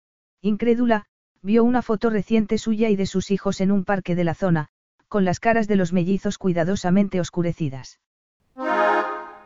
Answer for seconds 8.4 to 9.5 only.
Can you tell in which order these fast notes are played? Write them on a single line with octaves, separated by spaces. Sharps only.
C4 D#4 F4 G#3 G#4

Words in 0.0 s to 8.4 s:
Incrédula, vio una foto reciente suya y de sus hijos en un parque de la zona, con las caras de los mellizos cuidadosamente oscurecidas.